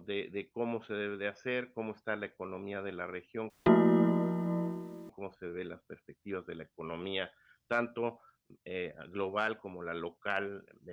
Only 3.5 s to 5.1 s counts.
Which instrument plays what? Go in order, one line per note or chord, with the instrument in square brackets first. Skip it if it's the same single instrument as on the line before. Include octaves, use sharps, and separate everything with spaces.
[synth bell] F3 A3 A#3 E4 F#4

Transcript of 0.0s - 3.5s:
de, cómo se debe de hacer, cómo está la economía de la región,